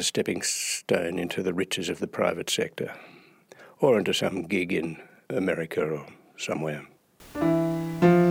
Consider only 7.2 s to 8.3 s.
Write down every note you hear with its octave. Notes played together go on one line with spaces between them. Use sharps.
D4
E3 E4
F3 F4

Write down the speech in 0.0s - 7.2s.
a stepping stone into the riches of the private sector or into some gig in America or somewhere.